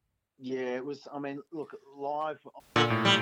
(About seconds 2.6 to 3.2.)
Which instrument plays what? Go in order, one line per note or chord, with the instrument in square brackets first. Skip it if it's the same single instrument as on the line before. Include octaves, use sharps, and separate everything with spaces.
[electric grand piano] A#2 [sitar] D3
[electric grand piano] A2
[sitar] G3